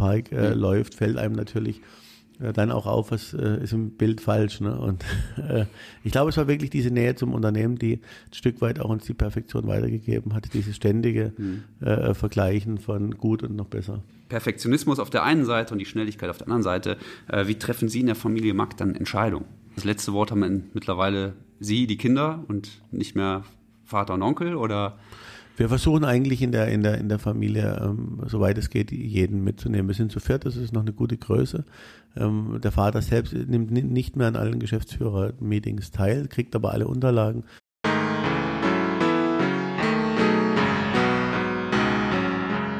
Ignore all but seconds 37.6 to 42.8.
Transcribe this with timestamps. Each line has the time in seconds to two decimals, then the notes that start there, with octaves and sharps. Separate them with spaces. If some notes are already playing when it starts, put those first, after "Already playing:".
37.84 G#2 D#3 A3 D#4 G#4
38.24 C#2 C#3 E3 A3
38.62 G#2 F#3 C#4 E4 A4
39.00 E3 B3 E4 A4 E5
39.39 C#3 F#3 C#4
39.78 D#2 D#3 A3
40.16 B2 F#3 A3 D#4 G#4
40.56 G#1 F#2 C#3 G#3
40.94 B1 B2 F#3 B3 F#4
41.33 G#2 F#3 B3
41.72 C#2 B2 G#3 D#4 G#4
42.11 A1 G#2 F#3 C#4
42.50 F#2 C#3 G#3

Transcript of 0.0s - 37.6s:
Park äh, mhm. läuft, fällt einem natürlich dann auch auf, was äh, ist im Bild falsch. Ne? Und äh, ich glaube, es war wirklich diese Nähe zum Unternehmen, die ein Stück weit auch uns die Perfektion weitergegeben hat, dieses ständige mhm. äh, Vergleichen von gut und noch besser. Perfektionismus auf der einen Seite und die Schnelligkeit auf der anderen Seite. Äh, wie treffen Sie in der Familie Mack dann Entscheidungen? Das letzte Wort haben mittlerweile Sie, die Kinder, und nicht mehr Vater und Onkel oder? Wir versuchen eigentlich in der, in der, in der Familie, ähm, soweit es geht, jeden mitzunehmen. Wir sind zu viert, das ist noch eine gute Größe. Ähm, der Vater selbst nimmt nicht mehr an allen Geschäftsführer-Meetings teil, kriegt aber alle Unterlagen